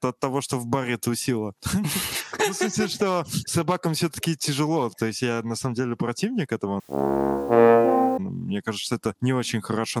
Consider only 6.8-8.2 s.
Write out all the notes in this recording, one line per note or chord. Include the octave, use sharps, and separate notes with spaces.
C#2
A#2
C4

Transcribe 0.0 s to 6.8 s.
от того, что в баре тусила. Ну, В смысле, что собакам все-таки тяжело. То есть я на самом деле противник этого.